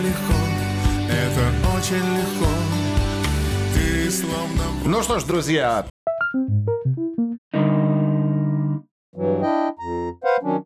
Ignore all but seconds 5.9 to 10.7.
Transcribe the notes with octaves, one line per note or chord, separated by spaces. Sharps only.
E5
F6
C4
G#2
A#4
C3
E4
A#3
D3 G3 A#3 D#4
G2 E3 F#3
D4 E4 D#5 G5
F2 A#5
B4 C5 F5 F#5
D#3 F#3 C#4 D4